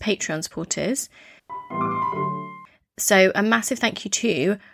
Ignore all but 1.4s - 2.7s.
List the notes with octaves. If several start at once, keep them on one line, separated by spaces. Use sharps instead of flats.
B5
A2 E3 G3 B3 C6
D6
C6
B5
D3 F#3 A3 C6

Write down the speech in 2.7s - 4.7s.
So, a massive thank you to